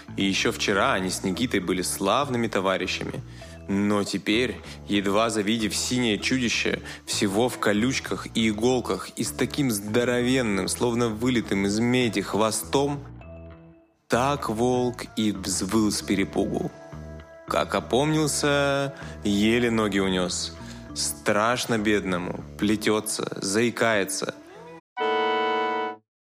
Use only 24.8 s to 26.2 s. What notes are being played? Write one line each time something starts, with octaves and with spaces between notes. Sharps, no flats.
A2 A#3 D#4 A4 F#5 B5